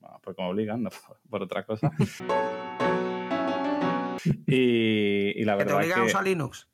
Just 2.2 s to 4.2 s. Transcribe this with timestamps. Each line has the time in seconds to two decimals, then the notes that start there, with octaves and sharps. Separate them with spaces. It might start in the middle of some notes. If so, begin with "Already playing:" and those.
Already playing: B2 F#3
2.29 A4 C#5
2.80 B2 F#3 A4 C#5
3.31 C#4 E4
3.48 C#4
3.64 D4
3.81 B2 F#3 C#4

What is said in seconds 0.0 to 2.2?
porque me obligan, no por, otra cosa.